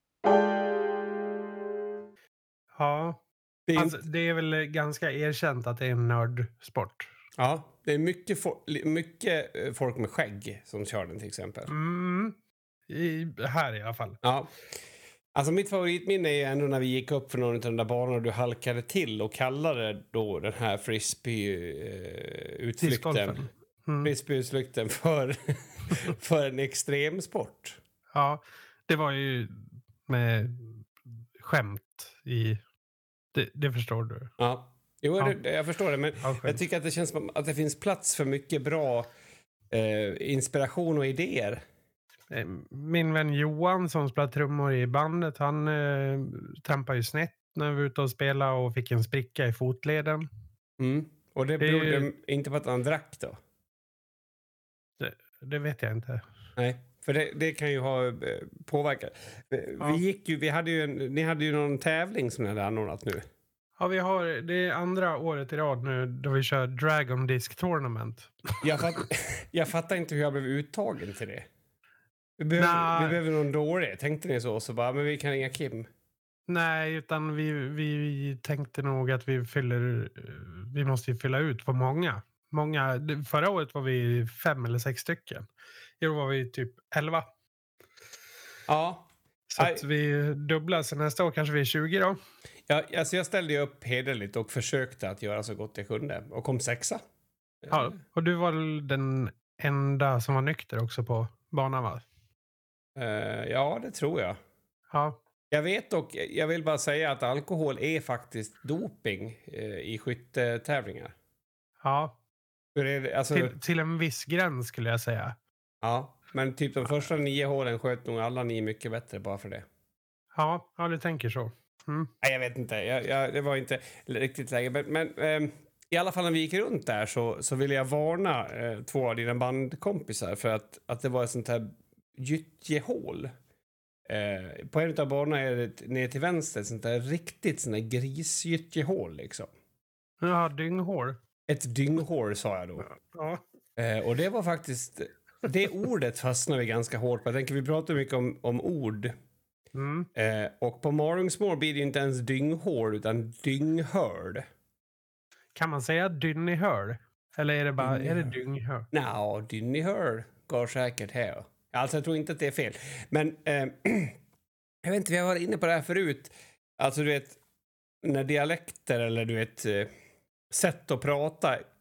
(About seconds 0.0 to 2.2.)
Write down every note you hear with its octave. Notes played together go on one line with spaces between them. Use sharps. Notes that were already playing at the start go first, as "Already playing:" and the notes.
G#3 F4 G4 A4 D5 G5